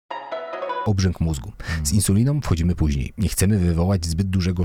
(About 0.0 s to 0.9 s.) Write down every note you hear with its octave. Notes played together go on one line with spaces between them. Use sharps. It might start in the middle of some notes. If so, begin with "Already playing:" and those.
C#3 A#5
B3 E5
F#3 D#5
C#5
B4